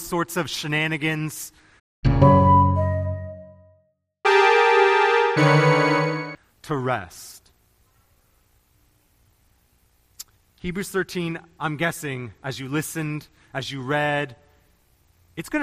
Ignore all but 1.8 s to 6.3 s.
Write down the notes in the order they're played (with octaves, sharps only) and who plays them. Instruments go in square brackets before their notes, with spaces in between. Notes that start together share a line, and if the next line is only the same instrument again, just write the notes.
[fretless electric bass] F1 A#2 C#3
[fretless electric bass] F#2 [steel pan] C#3 C#5 [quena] B5
[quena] D#5
[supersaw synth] G4 G#4 A#4 G5 A5
D3 D#3 B4 C#5 C#7